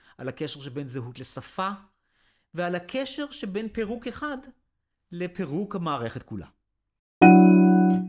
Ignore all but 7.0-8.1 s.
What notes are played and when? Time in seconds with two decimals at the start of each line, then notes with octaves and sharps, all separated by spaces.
7.21 F#3 D4 E4 F#5 D#7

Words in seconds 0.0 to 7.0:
על הקשר שבין זהות לשפה, ועל הקשר שבין פירוק אחד לפירוק המערכת כולה.